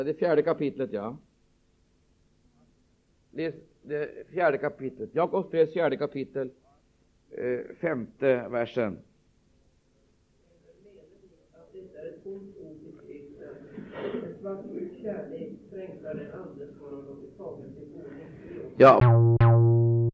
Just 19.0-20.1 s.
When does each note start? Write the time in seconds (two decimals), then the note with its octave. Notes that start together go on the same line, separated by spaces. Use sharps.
19.01 B2
19.08 A#2
19.41 A#2